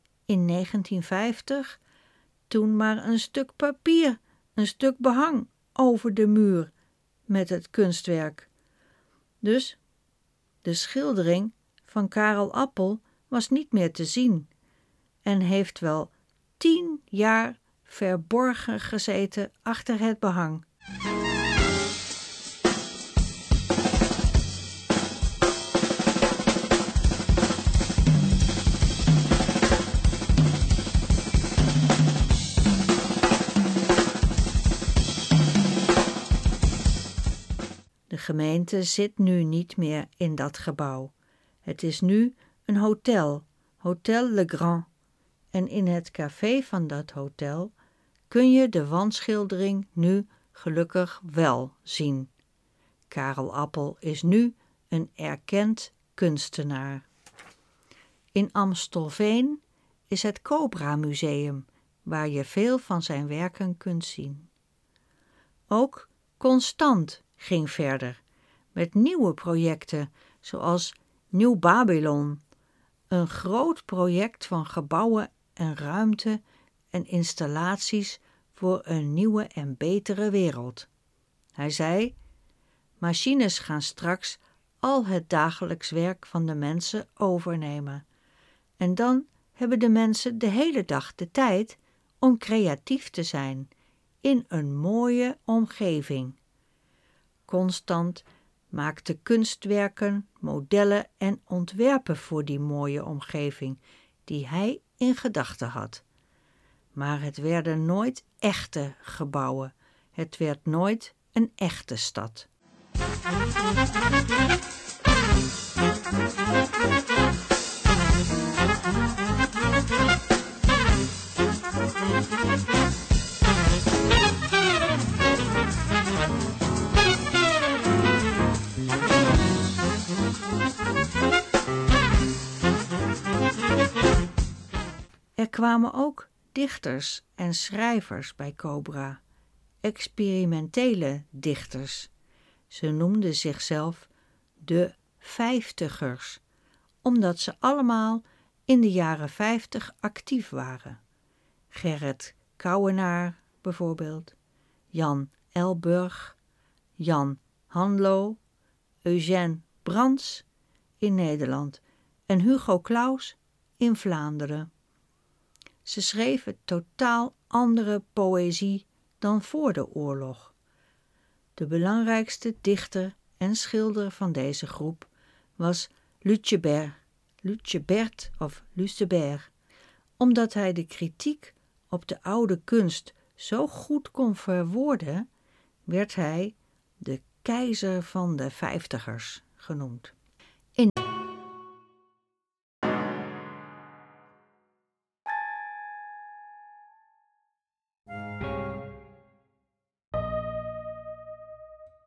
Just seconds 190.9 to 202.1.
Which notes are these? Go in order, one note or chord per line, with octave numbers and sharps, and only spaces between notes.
F#4
G#2 B2 D3 F#3 G#3
G#5 A5 G#6 A6
G#2 F5
C2 G4 G#4 C#5
A#1 D#5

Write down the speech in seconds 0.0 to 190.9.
in 1950 toen maar een stuk papier, een stuk behang over de muur met het kunstwerk. Dus de schildering van Karel Appel was niet meer te zien en heeft wel tien jaar verborgen gezeten achter het behang. Gemeente zit nu niet meer in dat gebouw. Het is nu een hotel, Hotel Le Grand. En in het café van dat hotel kun je de wandschildering nu gelukkig wel zien. Karel Appel is nu een erkend kunstenaar. In Amstelveen is het Cobra Museum, waar je veel van zijn werken kunt zien. Ook Constant ging verder met nieuwe projecten zoals Nieuw Babylon, een groot project van gebouwen en ruimte en installaties voor een nieuwe en betere wereld. Hij zei: Machines gaan straks al het dagelijks werk van de mensen overnemen. En dan hebben de mensen de hele dag de tijd om creatief te zijn in een mooie omgeving. Constant maakte kunstwerken, modellen en ontwerpen voor die mooie omgeving die hij in gedachten had. Maar het werden nooit echte gebouwen. Het werd nooit een echte stad. Er kwamen ook dichters en schrijvers bij Cobra, experimentele dichters. Ze noemden zichzelf de vijftigers, omdat ze allemaal in de jaren vijftig actief waren. Gerrit Kouwenaar bijvoorbeeld, Jan Elburg, Jan Hanlo, Eugène Brands in Nederland en Hugo Claus in Vlaanderen. Ze schreven totaal andere poëzie dan voor de oorlog. De belangrijkste dichter en schilder van deze groep was Lucebert, Lucebert of Lucebert, omdat hij de kritiek op de oude kunst zo goed kon verwoorden, werd hij de keizer van de vijftigers genoemd. In